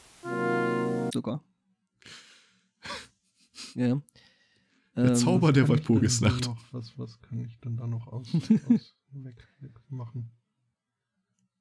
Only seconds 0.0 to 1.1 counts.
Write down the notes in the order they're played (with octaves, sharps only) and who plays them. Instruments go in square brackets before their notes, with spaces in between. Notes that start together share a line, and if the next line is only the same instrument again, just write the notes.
[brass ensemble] C3 D#3 F#3 A#3 F4